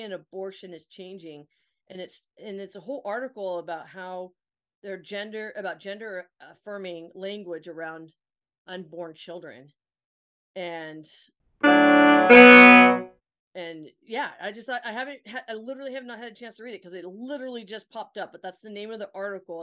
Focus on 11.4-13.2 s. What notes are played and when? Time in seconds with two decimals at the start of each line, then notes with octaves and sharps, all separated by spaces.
11.63 A2 F#3 D4
12.29 B2 F#3 B3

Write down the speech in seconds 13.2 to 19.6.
and yeah i just thought i haven't ha- i literally have not had a chance to read it because it literally just popped up but that's the name of the article.